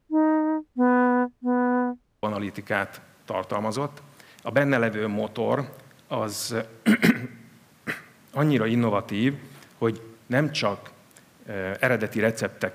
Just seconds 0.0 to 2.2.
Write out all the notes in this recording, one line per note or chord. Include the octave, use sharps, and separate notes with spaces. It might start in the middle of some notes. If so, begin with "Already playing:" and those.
D#4
B3
B3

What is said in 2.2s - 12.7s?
analitikát tartalmazott. A benne levő motor az annyira innovatív, hogy nem csak eredeti receptek